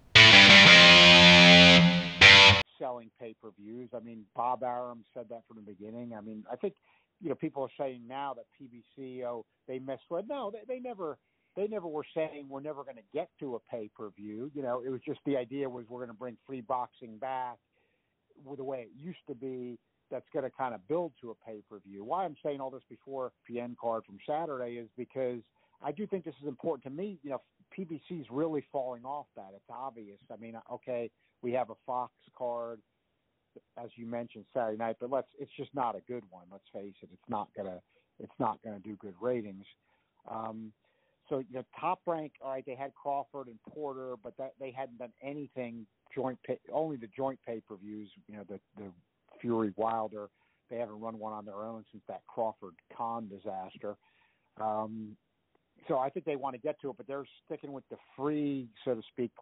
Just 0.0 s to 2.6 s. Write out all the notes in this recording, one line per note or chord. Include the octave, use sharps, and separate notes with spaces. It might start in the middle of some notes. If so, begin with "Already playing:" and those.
A2
G2
G2
F2
G2